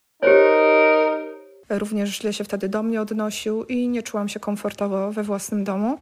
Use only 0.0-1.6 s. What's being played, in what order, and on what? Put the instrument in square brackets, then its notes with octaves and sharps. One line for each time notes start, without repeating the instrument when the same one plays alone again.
[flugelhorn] D#4 [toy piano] G4 C5 C#5 [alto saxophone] A#4